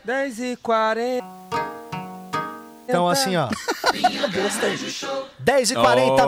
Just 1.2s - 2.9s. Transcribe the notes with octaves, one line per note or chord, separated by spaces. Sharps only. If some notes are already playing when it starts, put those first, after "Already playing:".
Already playing: F#3
A#3 D#4 G#4
F#3
A#3 D#4 G#4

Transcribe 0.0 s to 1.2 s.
10 e 40.